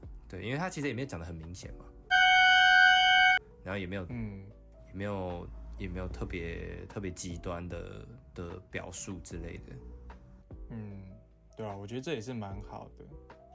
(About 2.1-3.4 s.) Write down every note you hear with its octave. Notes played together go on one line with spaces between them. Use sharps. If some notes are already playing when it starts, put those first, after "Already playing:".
F#5 G6